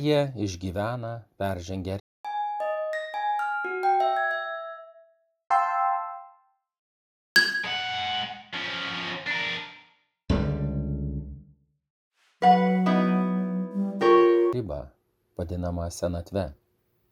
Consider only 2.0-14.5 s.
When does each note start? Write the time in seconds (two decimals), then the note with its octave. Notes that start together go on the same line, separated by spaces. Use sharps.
2.25 G#5
2.60 D#5
2.93 A#6
3.14 G#5
3.39 F6
3.65 F#4
3.83 G5
4.00 E5
4.16 G#6
4.31 E5
5.50 F5 G5 A5 C6 E6
7.36 G#6
7.64 G#3 F#5
8.54 F3 C#4
9.27 D4 A#4
10.29 C#2 D3 G3
12.42 F#3 B4 F#5
12.86 B3 D#4 E4
13.73 G3
14.01 F4 G4 A#4 C#5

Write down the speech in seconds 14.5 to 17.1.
ribą, vadinamą senatve.